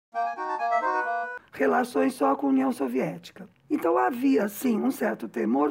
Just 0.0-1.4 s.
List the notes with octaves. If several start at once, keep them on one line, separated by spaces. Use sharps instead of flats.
A#3 G5
G#5
D#4 F#4 G5
A5
A#3 G#5
E5
D#4 F#4 C5
B4
A#3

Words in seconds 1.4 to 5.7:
relações só com a União Soviética. Então havia, sim, um certo temor